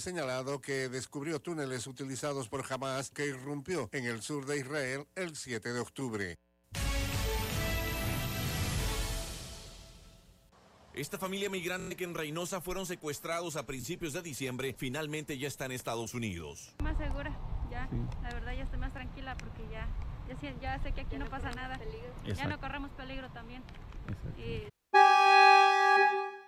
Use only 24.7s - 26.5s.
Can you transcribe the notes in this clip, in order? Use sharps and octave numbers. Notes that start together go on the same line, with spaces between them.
G4 G#5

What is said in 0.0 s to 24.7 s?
señalado que descubrió túneles utilizados por Hamas que irrumpió en el sur de Israel el 7 de octubre. Esta familia migrante que en Reynosa fueron secuestrados a principios de diciembre finalmente ya está en Estados Unidos. Más segura, ya. La verdad ya estoy más tranquila porque ya, ya, sé- ya sé que aquí no, pasa nada. Ya no corremos peligro también. Y